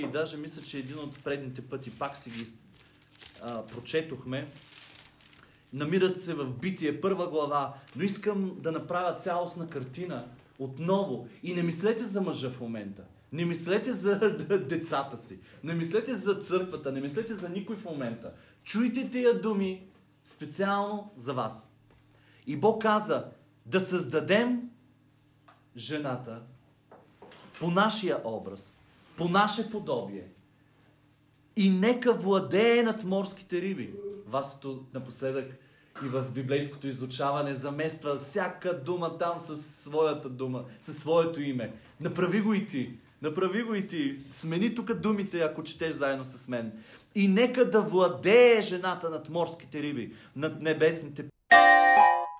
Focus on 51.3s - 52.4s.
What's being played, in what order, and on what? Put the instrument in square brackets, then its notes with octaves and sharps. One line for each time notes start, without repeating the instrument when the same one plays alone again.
[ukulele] D4 F5 [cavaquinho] F4 C5 D5 [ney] G5 [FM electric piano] A#6
[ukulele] G#5 B5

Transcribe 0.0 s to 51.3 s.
и даже мисля, че един от предните пъти пак си ги а, прочетохме. Намират се в Битие, първа глава, но искам да направя цялостна картина отново. И не мислете за мъжа в момента. Не мислете за децата си. Не мислете за църквата. Не мислете за никой в момента. Чуйте тия думи специално за вас. И Бог каза да създадем жената по нашия образ, по наше подобие. И нека владее над морските риби. Вас напоследък и в библейското изучаване замества всяка дума там със своята дума, със своето име. Направи го и ти. Направи го и ти. Смени тук думите, ако четеш заедно с мен. И нека да владее жената над морските риби, над небесните